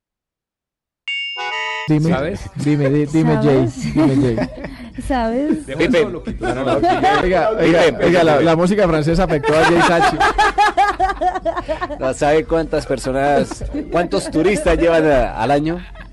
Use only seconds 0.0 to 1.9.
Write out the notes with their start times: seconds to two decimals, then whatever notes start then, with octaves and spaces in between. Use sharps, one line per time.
1.08 C#7 F7
1.38 F#4 G#4 B4
1.52 A4 D#5 B5 F7